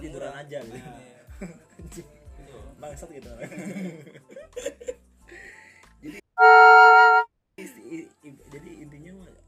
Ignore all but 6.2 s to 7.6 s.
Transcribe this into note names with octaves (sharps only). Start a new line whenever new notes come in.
A4 F#5 A#5 F6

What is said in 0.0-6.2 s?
tiduran murah. aja gitu. Gitu bangsat gitu. Jadi